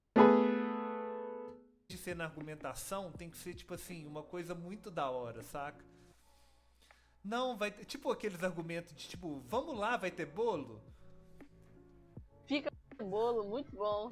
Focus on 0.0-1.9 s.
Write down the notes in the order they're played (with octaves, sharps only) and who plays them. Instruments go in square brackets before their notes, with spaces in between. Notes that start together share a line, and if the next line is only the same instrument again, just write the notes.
[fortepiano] A3 B3 G#4 B4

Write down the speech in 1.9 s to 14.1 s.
de ser na argumentação, tem que ser, tipo assim, uma coisa muito da hora, saca? Não, vai ter. Tipo aqueles argumentos de tipo, vamos lá, vai ter bolo? Fica o bolo, muito bom.